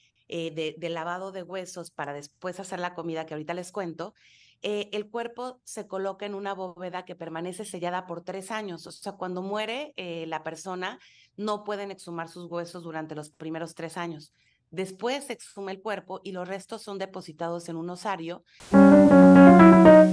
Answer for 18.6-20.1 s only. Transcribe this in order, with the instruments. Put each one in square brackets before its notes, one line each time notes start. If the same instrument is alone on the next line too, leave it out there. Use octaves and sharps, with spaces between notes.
[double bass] G3 [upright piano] C#4
[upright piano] D4
D4
[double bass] F#3 [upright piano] C#4
[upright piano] C#4
C#4
F4
E4
E4
D#4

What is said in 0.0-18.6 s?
eh, de, de lavado de huesos para después hacer la comida que ahorita les cuento, eh, el cuerpo se coloca en una bóveda que permanece sellada por tres años. O sea, cuando muere eh, la persona, no pueden exhumar sus huesos durante los primeros tres años. Después se exhuma el cuerpo y los restos son depositados en un osario